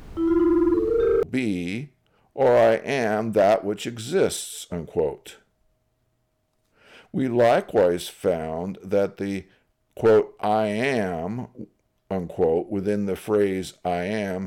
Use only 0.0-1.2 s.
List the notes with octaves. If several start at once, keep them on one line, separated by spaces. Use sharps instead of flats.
E4
F4
D#4
A4
A#4
G4 A4